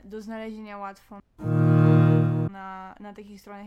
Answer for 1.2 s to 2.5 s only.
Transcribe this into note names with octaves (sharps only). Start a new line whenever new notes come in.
A#2 D#3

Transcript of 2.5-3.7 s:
na, na takich stronach